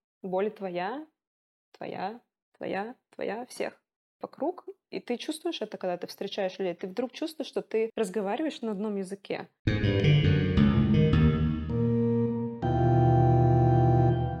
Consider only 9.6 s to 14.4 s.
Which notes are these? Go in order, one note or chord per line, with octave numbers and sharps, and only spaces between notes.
G#2
G2
D3
F#2
C#2
A2
D#3
D#2
A#2 A#3
D#2 B2 E3 F4 G5